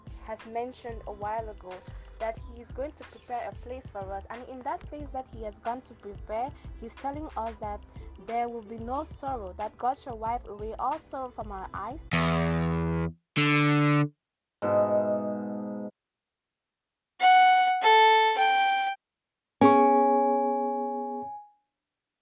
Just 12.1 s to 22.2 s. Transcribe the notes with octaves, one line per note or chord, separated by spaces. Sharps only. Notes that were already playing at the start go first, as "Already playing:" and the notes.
E2
D3
G#2 B2 E5 A5
F#5
A4
G5
B3 C#4 G#4 G#5 C#6